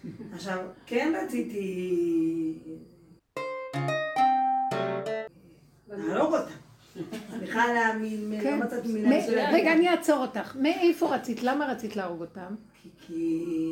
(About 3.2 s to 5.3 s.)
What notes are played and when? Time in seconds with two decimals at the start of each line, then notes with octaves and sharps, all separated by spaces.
3.37 C5
3.73 C#3 F4
3.88 D#5
4.16 C4 G5
4.71 C3 F#3 G3 A3
5.06 A3